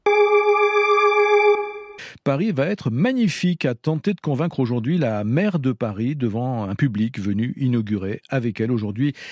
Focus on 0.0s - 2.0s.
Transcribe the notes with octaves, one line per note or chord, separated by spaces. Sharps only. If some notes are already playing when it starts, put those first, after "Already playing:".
G#4 D6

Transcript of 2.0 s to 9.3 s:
Paris va être magnifique, à tenter de convaincre aujourd'hui la maire de Paris devant un public venu inaugurer avec elle aujourd'hui